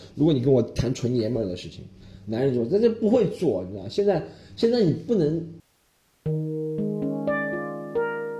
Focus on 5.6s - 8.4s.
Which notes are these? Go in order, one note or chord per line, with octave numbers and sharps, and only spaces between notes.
D#3
G#3
C#4
D5
F4
A#4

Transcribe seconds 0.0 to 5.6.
如果你跟我谈纯爷们儿的事情，男人做，但这不会做，你知道？现在现在你不能